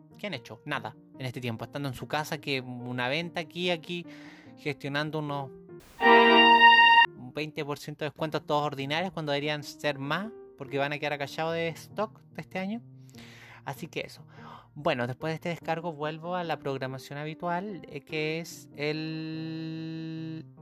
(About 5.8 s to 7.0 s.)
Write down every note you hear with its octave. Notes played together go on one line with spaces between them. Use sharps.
A#3 E4 G4 A#5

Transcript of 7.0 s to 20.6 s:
20% de descuentos todos ordinarios cuando deberían ser más, porque van a quedar acallados de stock este año. Así que eso. Bueno, después de este descargo vuelvo a la programación habitual, eh, que es el,